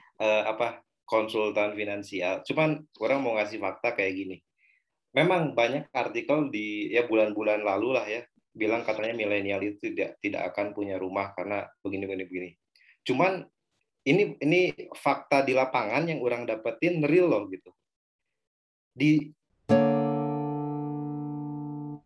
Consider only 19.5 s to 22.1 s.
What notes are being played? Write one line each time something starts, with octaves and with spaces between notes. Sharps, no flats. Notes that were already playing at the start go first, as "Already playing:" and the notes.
D3 A#3 C#5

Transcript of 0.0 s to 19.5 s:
eh, apa konsultan finansial. Cuman orang mau ngasih fakta kayak gini. Memang banyak artikel di ya bulan-bulan lalu lah ya bilang katanya milenial itu tidak tidak akan punya rumah karena begini begini begini. Cuman ini ini fakta di lapangan yang orang dapetin real loh gitu. Di